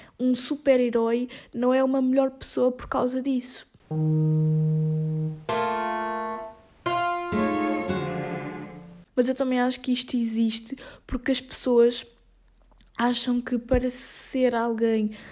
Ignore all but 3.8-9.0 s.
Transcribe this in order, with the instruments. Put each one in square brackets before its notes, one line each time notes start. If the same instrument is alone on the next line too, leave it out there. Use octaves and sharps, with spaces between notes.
[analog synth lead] D#3
[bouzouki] A3 A#3 F4
F4
[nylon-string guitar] G#3 A3 [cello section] D#4 A4 C#5
[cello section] D3 F3 [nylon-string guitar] G#3 F#4 C5